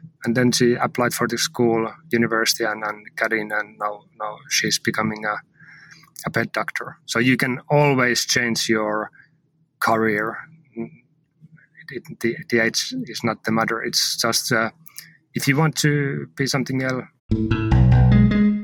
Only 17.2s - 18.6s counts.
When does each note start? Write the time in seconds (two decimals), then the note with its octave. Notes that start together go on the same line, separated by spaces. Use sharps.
17.31 A2
17.51 A2
17.71 B1
17.91 B1
18.11 G#3
18.31 G#3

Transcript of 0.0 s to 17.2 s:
And then she applied for the school, university, and, and got in, and now, now she's becoming a, a pet doctor. So you can always change your career. It, the, the age is not the matter. It's just uh, if you want to be something else,